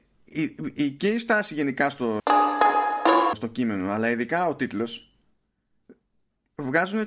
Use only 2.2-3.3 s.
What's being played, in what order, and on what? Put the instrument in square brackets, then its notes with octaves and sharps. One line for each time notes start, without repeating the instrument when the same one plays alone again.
[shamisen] D4 G#4
G#4
E4 F4 C#5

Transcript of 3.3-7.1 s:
στο κείμενο αλλά ειδικά ο τίτλος βγάζουν